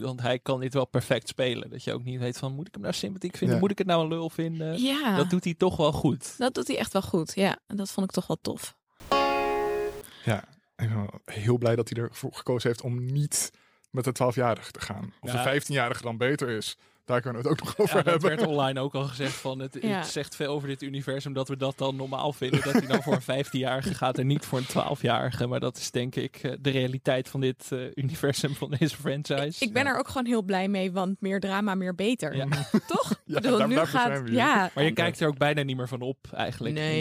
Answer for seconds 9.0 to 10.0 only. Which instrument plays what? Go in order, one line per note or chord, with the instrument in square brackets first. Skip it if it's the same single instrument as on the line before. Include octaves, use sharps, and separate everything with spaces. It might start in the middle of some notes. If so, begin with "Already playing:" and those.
[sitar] G#3 F4 [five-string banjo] C#4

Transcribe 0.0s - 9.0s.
Want hij kan dit wel perfect spelen. Dat je ook niet weet van, moet ik hem nou sympathiek vinden? Ja. Moet ik het nou een lul vinden? ja. Dat doet hij toch wel goed. Dat doet hij echt wel goed. Ja, en dat vond ik toch wel tof.